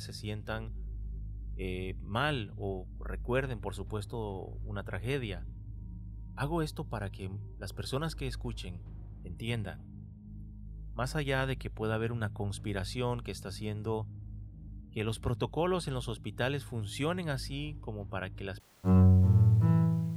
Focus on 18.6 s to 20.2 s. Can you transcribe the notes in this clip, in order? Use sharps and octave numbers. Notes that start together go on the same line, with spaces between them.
F#2
A2
E3